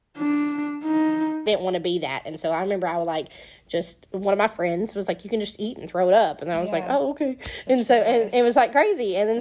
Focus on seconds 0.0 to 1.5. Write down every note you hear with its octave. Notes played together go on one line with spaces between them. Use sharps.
D4
D#4